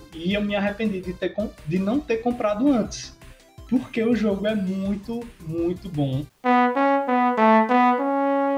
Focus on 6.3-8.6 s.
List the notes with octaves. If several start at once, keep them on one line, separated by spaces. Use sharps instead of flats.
B3
C#4
B3
A3
B3
C#4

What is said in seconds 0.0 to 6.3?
E eu me arrependi de, ter, de não ter comprado antes porque o jogo é muito, muito bom.